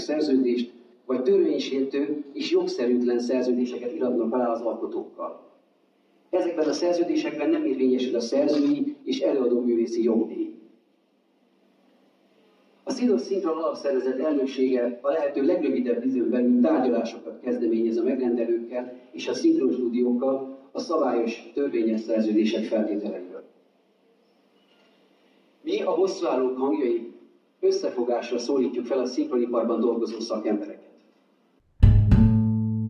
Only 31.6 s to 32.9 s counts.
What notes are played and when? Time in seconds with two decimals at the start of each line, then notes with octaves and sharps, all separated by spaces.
31.83 G#2
32.11 A2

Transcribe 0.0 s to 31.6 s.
szerződést, vagy törvénysértő és jogszerűtlen szerződéseket iratnak alá az alkotókkal. Ezekben a szerződésekben nem érvényesül a szerzői és előadóművészi jogdíj. A Szinos Szinkron alapszervezet elnöksége a lehető legrövidebb időn belül tárgyalásokat kezdeményez a megrendelőkkel és a szinkron stúdiókkal a szabályos törvényes szerződések feltételeiről. Mi a hosszúállók hangjai összefogásra szólítjuk fel a szinkroniparban dolgozó szakembereket.